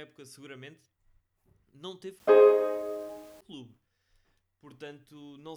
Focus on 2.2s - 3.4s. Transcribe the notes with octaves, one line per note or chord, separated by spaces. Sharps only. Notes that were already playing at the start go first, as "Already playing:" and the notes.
D#4 G#4 C5 D#5